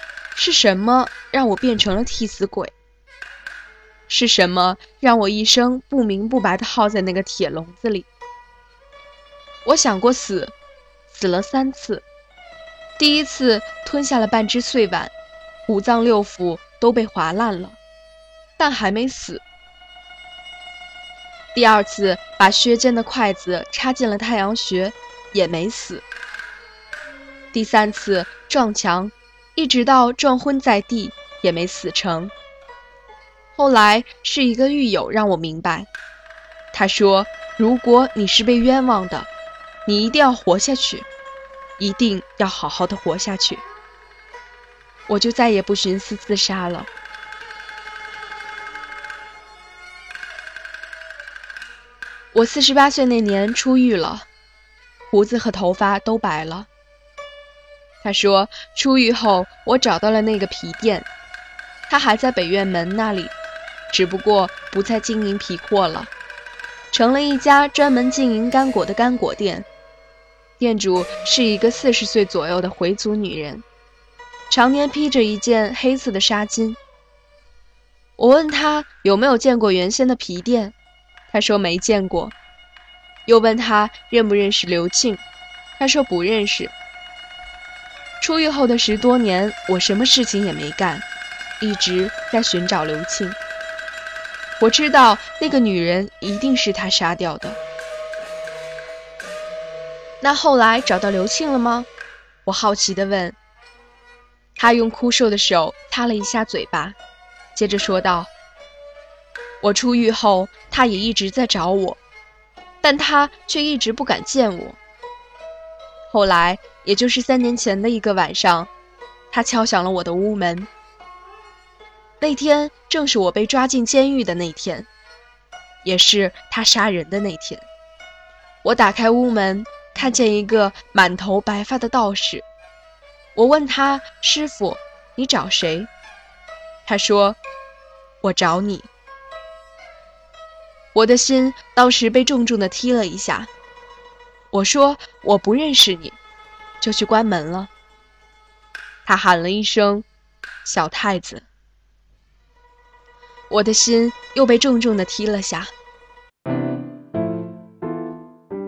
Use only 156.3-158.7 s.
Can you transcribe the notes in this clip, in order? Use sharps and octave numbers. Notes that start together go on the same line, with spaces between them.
C3 E3 B3 D4
A2 F3 A3 E4
E3 B3 F4 A4
G3 D4 G4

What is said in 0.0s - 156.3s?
是什么让我变成了替死鬼？是什么让我一生不明不白的耗在那个铁笼子里？我想过死，死了三次。第一次吞下了半只碎碗，五脏六腑。”都被划烂了，但还没死，第二次把削尖的筷子插进了太阳穴，也没死。第三次撞墙，一直到撞昏在地，也没死成。后来是一个狱友让我明白，他说：“如果你是被冤枉的，你一定要活下去，一定要好好的活下去。”我就再也不寻思自杀了。我四十八岁那年出狱了，胡子和头发都白了。他说，出狱后我找到了那个皮店，他还在北院门那里，只不过不再经营皮货了，成了一家专门经营干果的干果店。店主是一个四十岁左右的回族女人，常年披着一件黑色的纱巾。我问他有没有见过原先的皮店。他说没见过，又问他认不认识刘庆，他说不认识。出狱后的十多年，我什么事情也没干，一直在寻找刘庆。我知道那个女人一定是他杀掉的。那后来找到刘庆了吗？我好奇地问。他用枯瘦的手擦了一下嘴巴，接着说道。我出狱后，他也一直在找我，但他却一直不敢见我。后来，也就是三年前的一个晚上，他敲响了我的屋门。那天正是我被抓进监狱的那天，也是他杀人的那天。我打开屋门，看见一个满头白发的道士。我问他：“师傅，你找谁？”他说：“我找你。”我的心当时被重重的踢了一下。我说我不认识你，就去关门了。他喊了一声“小太子”，我的心又被重重的踢了下。